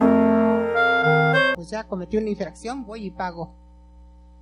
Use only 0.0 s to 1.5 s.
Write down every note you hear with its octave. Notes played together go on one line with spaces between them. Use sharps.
F2 A3 A#4
F5
D#3 F5
C5 C#5